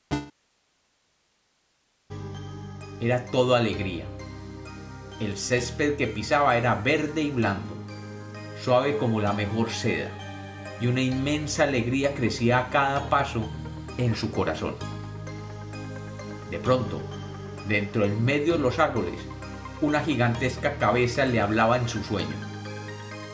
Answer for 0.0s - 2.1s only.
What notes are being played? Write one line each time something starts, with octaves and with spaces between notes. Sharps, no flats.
C#2 C#3 D4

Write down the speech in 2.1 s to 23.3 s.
Era todo alegría. El césped que pisaba era verde y blando, suave como la mejor seda, y una inmensa alegría crecía a cada paso en su corazón. De pronto, dentro del medio de los árboles, una gigantesca cabeza le hablaba en su sueño.